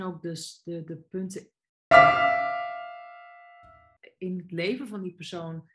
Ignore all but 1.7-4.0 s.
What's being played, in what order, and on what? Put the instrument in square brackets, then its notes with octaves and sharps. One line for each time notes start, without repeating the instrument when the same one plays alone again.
[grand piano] E5 F5 D6 F6 B6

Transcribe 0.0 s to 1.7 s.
ook dus de, de punten